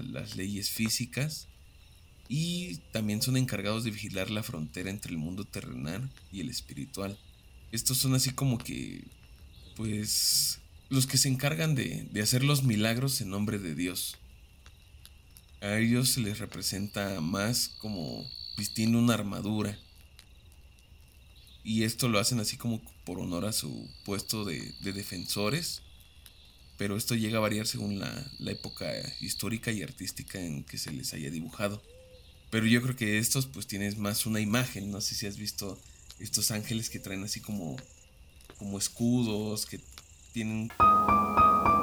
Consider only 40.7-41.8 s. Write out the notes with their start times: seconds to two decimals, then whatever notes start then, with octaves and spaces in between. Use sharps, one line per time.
40.80 D#6
41.08 D6
41.37 D#6
41.66 D6